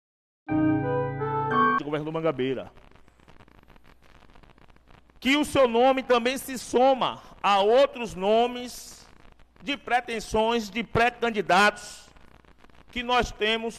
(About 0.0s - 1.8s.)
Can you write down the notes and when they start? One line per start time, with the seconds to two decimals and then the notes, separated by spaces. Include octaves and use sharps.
0.49 A1 C#3 D#4 G5
0.83 B4
1.20 A4
1.50 B3 C#6 D6 G6